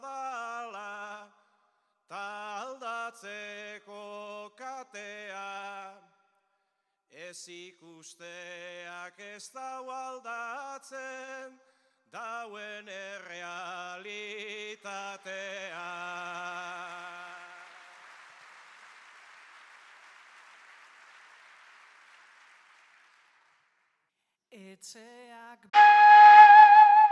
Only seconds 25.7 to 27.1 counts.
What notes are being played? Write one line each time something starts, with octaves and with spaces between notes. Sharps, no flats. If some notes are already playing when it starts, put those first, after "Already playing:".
G#5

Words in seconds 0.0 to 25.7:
dala, ta aldatzeko katea, ez ikusteak ez dau aldatzen, dauen errealitatea. Etxeak